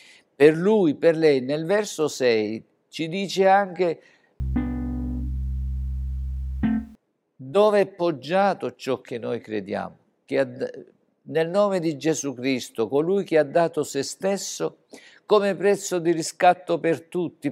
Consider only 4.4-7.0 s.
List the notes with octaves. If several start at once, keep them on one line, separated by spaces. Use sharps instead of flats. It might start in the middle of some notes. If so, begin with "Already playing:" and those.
Already playing: C2
B3 D4
A3 C4